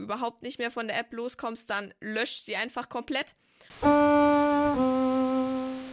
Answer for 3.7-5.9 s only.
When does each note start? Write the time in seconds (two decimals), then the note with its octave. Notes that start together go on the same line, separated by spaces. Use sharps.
3.83 D4
4.76 C4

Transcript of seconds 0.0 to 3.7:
überhaupt nicht mehr von der App loskommst, dann lösch sie einfach komplett